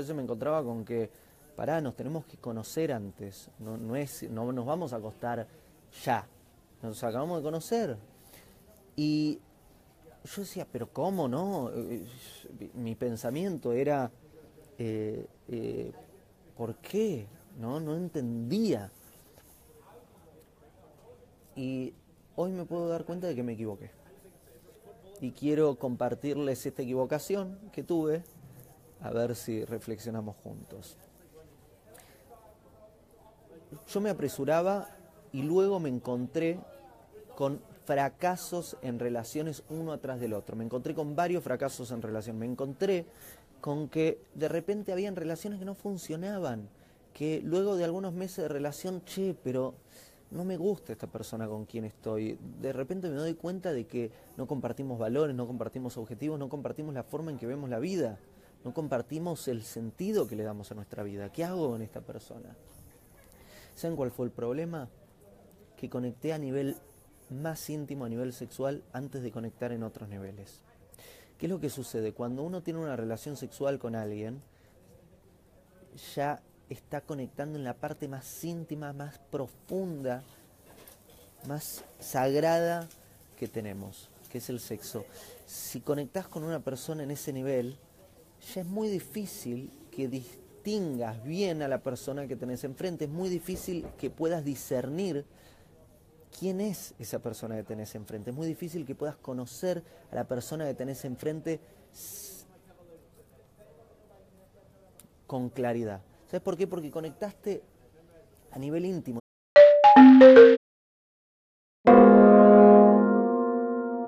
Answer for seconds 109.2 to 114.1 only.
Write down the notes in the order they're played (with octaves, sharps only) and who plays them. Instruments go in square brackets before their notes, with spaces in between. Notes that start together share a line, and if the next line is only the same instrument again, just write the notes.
[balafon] D5
G#5
C4
C5
A#4
[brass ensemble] G#3 [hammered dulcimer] A#3 F4 F#4 [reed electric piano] B3 C5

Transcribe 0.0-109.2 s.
veces me encontraba con que, pará, nos tenemos que conocer antes, no, no, es, no nos vamos a acostar ya, nos acabamos de conocer. Y yo decía, pero ¿cómo no? Eh, eh, mi pensamiento era, ¿por qué? ¿no? No entendía. Y hoy me puedo dar cuenta de que me equivoqué. Y quiero compartirles esta equivocación que tuve, a ver si reflexionamos juntos. Yo me apresuraba y luego me encontré con fracasos en relaciones uno atrás del otro. Me encontré con varios fracasos en relación. Me encontré con que de repente habían relaciones que no funcionaban que luego de algunos meses de relación, che, pero no me gusta esta persona con quien estoy. De repente me doy cuenta de que no compartimos valores, no compartimos objetivos, no compartimos la forma en que vemos la vida, no compartimos el sentido que le damos a nuestra vida. ¿Qué hago con esta persona? ¿Saben cuál fue el problema? Que conecté a nivel más íntimo, a nivel sexual, antes de conectar en otros niveles. ¿Qué es lo que sucede? Cuando uno tiene una relación sexual con alguien, ya está conectando en la parte más íntima, más profunda, más sagrada que tenemos, que es el sexo. Si conectas con una persona en ese nivel, ya es muy difícil que distingas bien a la persona que tenés enfrente, es muy difícil que puedas discernir quién es esa persona que tenés enfrente, es muy difícil que puedas conocer a la persona que tenés enfrente con claridad. ¿Sabes por qué? Porque conectaste a nivel íntimo.